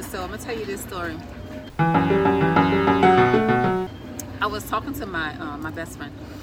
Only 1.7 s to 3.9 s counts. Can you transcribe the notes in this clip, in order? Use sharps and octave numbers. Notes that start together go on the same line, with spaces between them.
E3
F#2
G3
F#2
E3
F#2
G3
F#2
F#3 F#5
B2
A3
B2
F#3